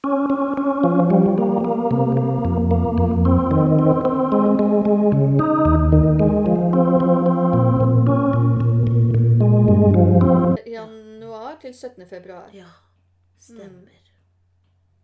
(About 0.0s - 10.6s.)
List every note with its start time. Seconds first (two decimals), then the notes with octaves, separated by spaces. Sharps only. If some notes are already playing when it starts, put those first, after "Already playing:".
0.04 C#4
0.30 C#4
0.57 C#4
0.84 F3
1.10 G3
1.38 A#3
1.65 A#3
1.91 C3
2.17 A#3
2.45 F2
2.71 A#3
2.98 F2
3.25 C4
3.51 D#3
3.79 C4
4.05 C4
4.32 G#3
4.59 G#3
4.85 G#3
5.12 C#3
5.39 D#4
5.65 D#2
5.92 D#3
6.19 G#3
6.46 F3
6.73 C4
7.00 F3
7.26 C4
7.53 A#2
7.80 A#2
8.07 C#4
8.33 A#2
8.60 A#2
8.87 A#2
9.15 A#2
9.40 G#3
9.68 G2
9.94 F3
10.21 C4